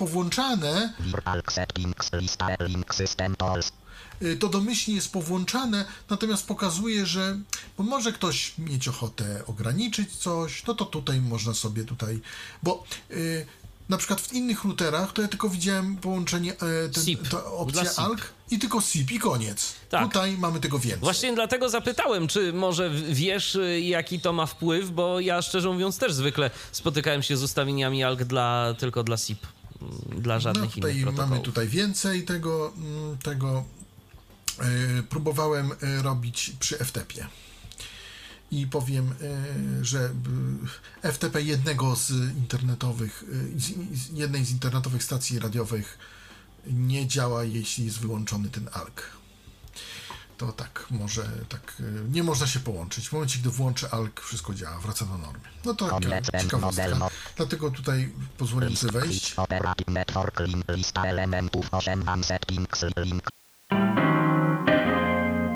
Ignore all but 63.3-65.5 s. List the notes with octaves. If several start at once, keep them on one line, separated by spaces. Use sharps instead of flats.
A2 G3
D#3 F3 F#3 C4 C#4
C4 D4 G4 C5 D#5
F2 A#3 G#4 C5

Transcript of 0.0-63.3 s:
powłączane, y, to domyślnie jest powłączane, natomiast pokazuje, że bo może ktoś mieć ochotę ograniczyć coś, no to tutaj można sobie tutaj, bo y, na przykład w innych routerach to ja tylko widziałem połączenie, e, ten, SIP, ta opcja SIP. ALK i tylko SIP i koniec. Tak. Tutaj mamy tego więcej. Właśnie dlatego zapytałem, czy może wiesz, y, jaki to ma wpływ, bo ja szczerze mówiąc też zwykle spotykałem się z ustawieniami ALG dla, tylko dla SIP, mm, dla No żadnych tutaj innych protokołów. mamy tutaj więcej tego, mm, tego e, próbowałem e, robić przy FTP-ie. I powiem, e, że e, FTP jednego z internetowych, e, z, jednej z internetowych stacji radiowych nie działa, jeśli jest wyłączony ten ALK. To tak, może tak, nie można się połączyć. W momencie, gdy włączę ALK, wszystko działa, wraca do normy. No to taka ciekawostka. Dlatego tutaj pozwoliłem sobie wejść. Operative network link lista elementów 8 LAN settings link